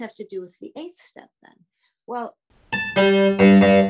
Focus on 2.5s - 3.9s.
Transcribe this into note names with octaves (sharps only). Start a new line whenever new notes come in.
A5
G3
G2
G2